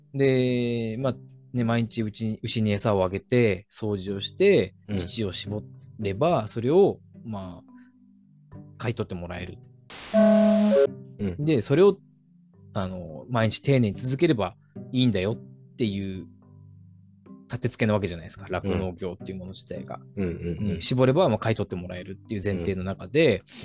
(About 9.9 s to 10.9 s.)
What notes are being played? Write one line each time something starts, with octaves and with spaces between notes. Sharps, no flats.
G#3 E5
G#4 C#5